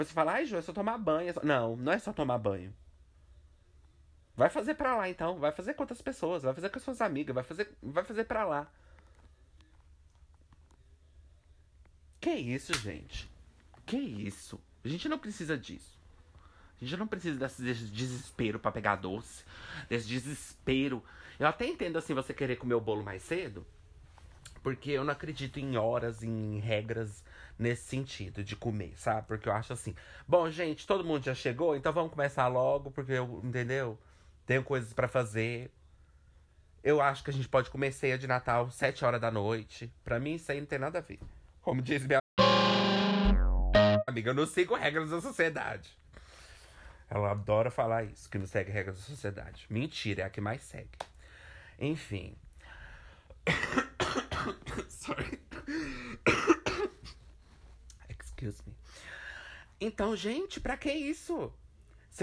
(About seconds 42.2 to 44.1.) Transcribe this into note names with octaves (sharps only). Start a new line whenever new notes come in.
A#2 G3 G4 G#4 C5 C#5
F#1
G#2 D#5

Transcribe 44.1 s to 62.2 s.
amiga, eu não sigo regras da sociedade. Ela adora falar isso, que não segue regras da sociedade. Mentira, é a que mais segue. Enfim. Sorry. Excuse me. Então, gente, pra que isso? Se